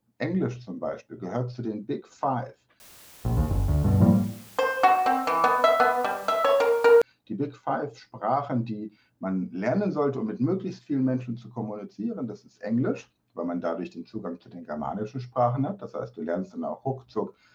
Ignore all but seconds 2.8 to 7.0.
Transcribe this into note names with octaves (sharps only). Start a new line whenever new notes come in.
A#1
D#2
F#1
D2
G2 B2
A2 F3 G3 A#3
C5
F#4
C4
E3
B3
E5
B3
G3
E5
C#5
A#4
A#4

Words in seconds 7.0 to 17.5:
die Big Five Sprachen, die man lernen sollte, um mit möglichst vielen Menschen zu kommunizieren, das ist Englisch, weil man dadurch den Zugang zu den germanischen Sprachen hat. Das heißt, du lernst dann auch ruckzuck